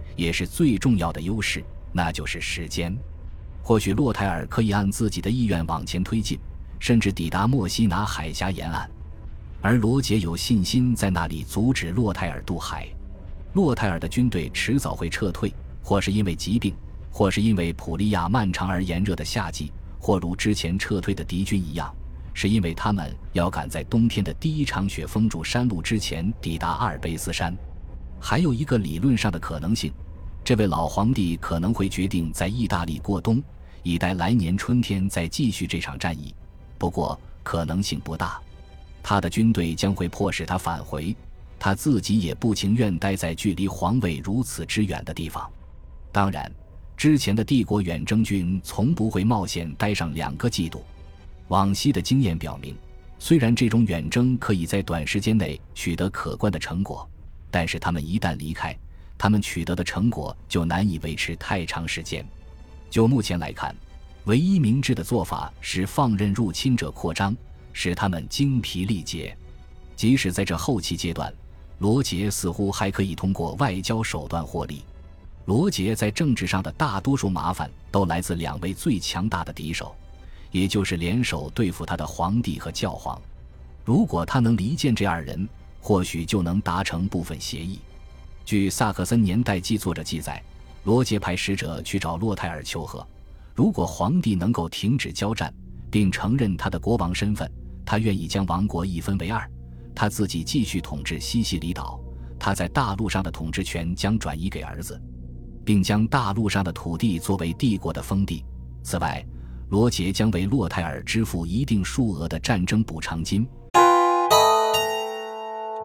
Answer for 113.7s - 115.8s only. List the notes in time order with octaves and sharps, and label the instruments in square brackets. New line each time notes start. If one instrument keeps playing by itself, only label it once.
[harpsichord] F4 [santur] B4 G5 G#5
[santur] A3 [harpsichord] D#5 B5
[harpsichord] A#5